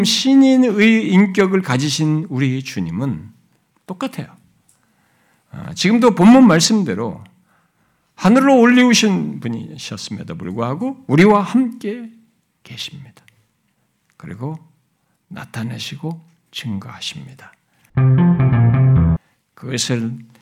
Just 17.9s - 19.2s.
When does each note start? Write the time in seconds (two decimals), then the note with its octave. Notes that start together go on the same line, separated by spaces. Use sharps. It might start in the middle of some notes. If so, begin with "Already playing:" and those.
17.97 C3
18.18 F3
18.39 C3
18.52 A#2
18.73 C3
18.95 E2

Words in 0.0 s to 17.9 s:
신인의 인격을 가지신 우리 주님은 똑같아요. 아, 지금도 본문 말씀대로 하늘로 올리우신 분이셨음에도 불구하고 우리와 함께 계십니다. 그리고 나타내시고 증거하십니다.